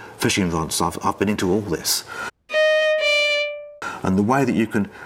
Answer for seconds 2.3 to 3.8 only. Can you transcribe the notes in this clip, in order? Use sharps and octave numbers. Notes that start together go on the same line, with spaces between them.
D#5
D5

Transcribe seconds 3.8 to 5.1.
And the way that you can